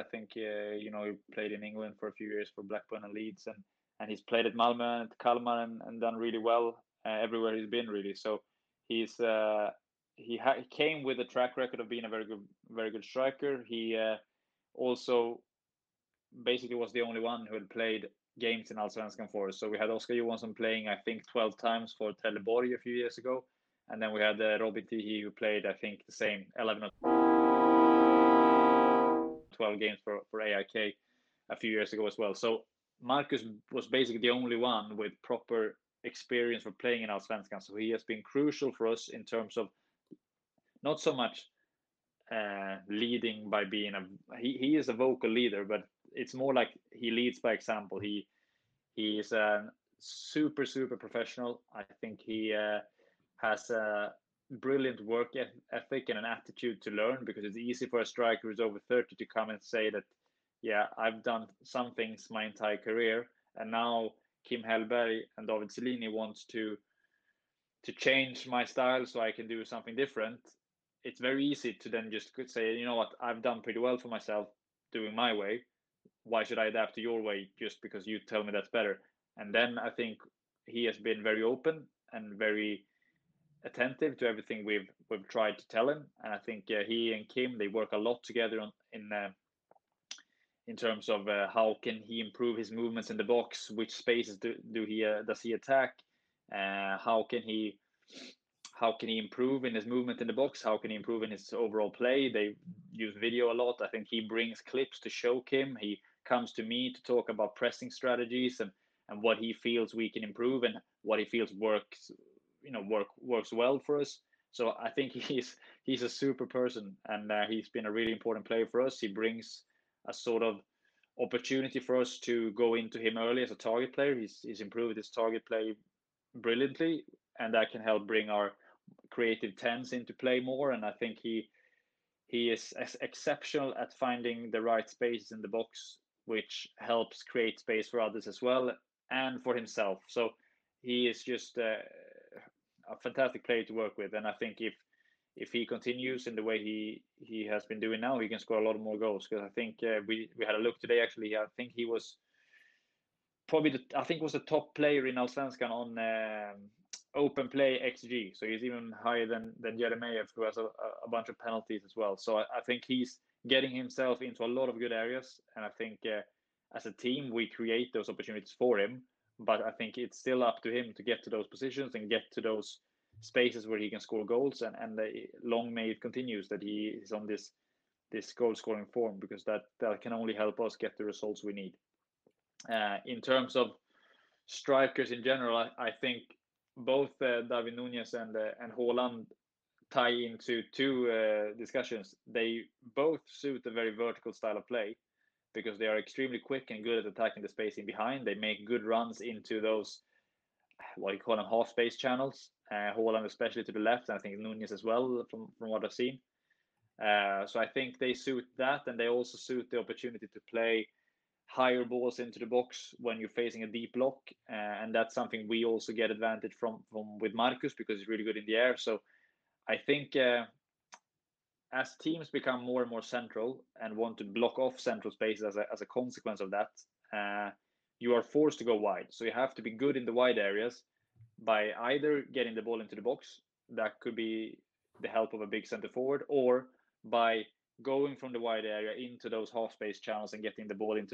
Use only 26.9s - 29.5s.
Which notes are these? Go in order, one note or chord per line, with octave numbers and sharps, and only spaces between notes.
C3 D#3 F3 B3 C#4 E4